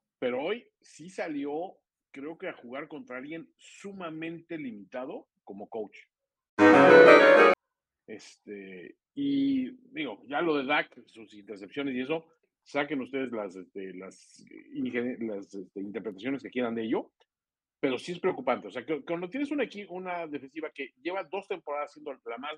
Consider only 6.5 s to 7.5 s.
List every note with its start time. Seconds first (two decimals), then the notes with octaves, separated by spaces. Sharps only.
6.59 G#2 B3 D#4
6.73 F#2 C#3 F#3
6.88 G#2 F3 A3 A4 B4
7.06 D4 D#4 G4 A4 D5 D#5
7.20 D#4 F4 C#5
7.36 G3 A3 D#4 F#4 G#4 A#4